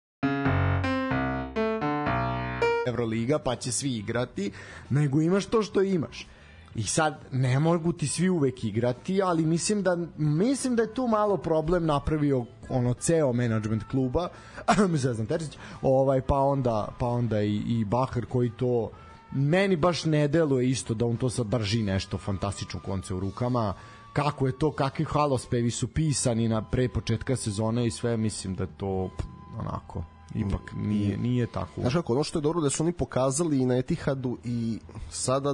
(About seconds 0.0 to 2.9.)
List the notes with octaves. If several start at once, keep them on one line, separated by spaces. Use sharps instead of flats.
C#3
F#1
C4
C2
A3
D3
B1
A#4